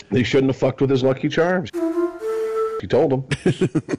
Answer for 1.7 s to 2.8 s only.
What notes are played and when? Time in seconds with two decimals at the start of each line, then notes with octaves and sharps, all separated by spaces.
1.74 F4
1.78 E4
1.92 F4
2.21 A4